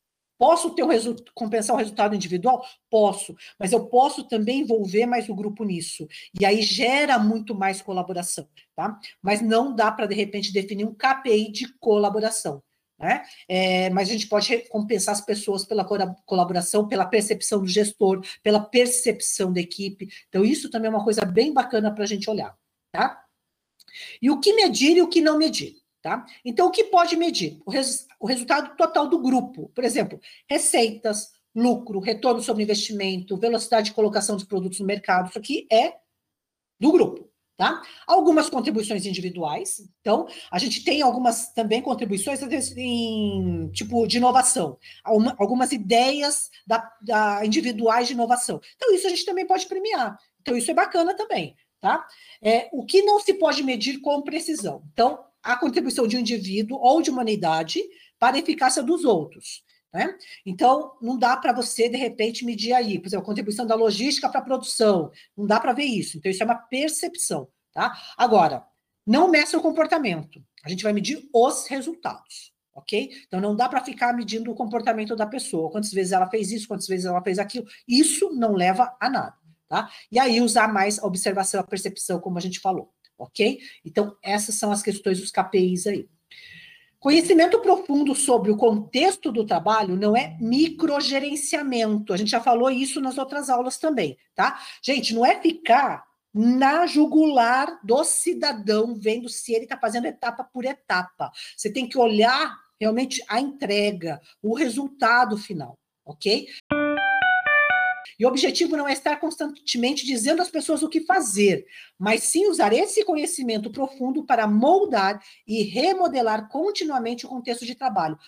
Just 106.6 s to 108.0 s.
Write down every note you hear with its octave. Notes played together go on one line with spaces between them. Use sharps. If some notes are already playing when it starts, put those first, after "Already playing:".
D4
G5
F#5
D5
F#5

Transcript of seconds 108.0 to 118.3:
E o objetivo não é estar constantemente dizendo às pessoas o que fazer, mas sim usar esse conhecimento profundo para moldar e remodelar continuamente o contexto de trabalho,